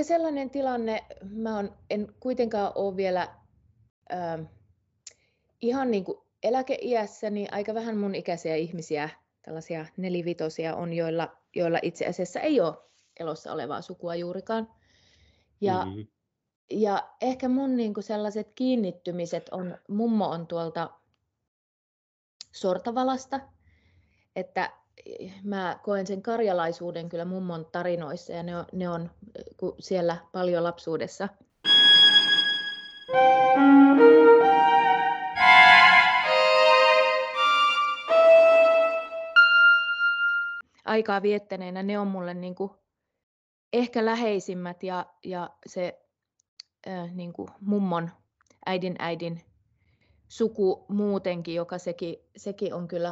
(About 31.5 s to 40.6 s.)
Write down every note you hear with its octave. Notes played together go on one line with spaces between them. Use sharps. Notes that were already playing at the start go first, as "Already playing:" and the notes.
G#6
C5 G5
C#4
D#4 A#4
G5 A#5
F5 F#5 G#5 A5 B5 C6
C5 D#5 A#5
D6 F6
E5
F6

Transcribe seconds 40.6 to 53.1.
aikaa viettäneenä, ne on mulle niin kuin ehkä läheisimmät ja, ja se äh, niin kuin mummon äidin äidin suku muutenkin, joka sekin, sekin on kyllä